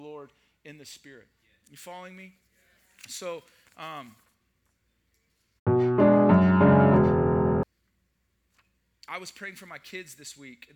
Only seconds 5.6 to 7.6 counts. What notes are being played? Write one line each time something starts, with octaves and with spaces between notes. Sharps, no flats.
B2
G#3 D4 G#4
F#2
C#3 G#3 D4
E1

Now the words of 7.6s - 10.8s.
I was praying for my kids this week.